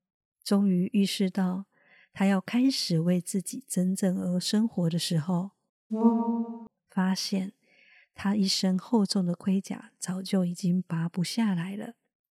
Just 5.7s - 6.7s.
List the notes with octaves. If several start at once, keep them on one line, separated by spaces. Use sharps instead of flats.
A3
A#3